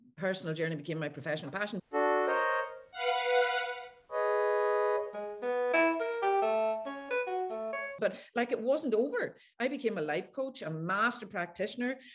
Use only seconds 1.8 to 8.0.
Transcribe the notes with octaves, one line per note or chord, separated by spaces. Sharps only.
D4 F#4 A4
A#4 C5 C#5 D#5
B4 F5 F#5
G#4 B4 C#5 D#5
G#3
B3
E4
A#4
G4
A3
C#4
B4
F#4
A3
C#5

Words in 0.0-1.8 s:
personal journey became my professional passion.